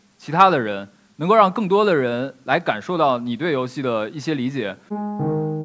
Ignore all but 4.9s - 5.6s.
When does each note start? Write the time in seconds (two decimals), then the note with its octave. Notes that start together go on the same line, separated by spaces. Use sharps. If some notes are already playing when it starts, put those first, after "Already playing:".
Already playing: G#3
5.19 D#3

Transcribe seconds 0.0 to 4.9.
其他的人，能够让更多的人来感受到你对游戏的一些理解，